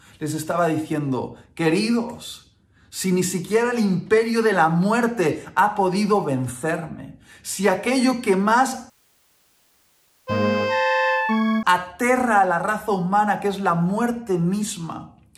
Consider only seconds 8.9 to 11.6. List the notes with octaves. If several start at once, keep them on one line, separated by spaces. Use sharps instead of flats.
G#2 G#3 A#3 C5
A5 A#6
A3 C#6 G#6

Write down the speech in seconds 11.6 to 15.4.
aterra a la raza humana, que es la muerte misma,